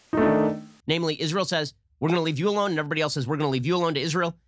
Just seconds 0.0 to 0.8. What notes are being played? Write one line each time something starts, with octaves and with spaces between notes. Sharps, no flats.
D#3 A3 D4 D#4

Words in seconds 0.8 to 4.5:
Namely, Israel says, we're going to leave you alone, and everybody else says, we're going to leave you alone to Israel.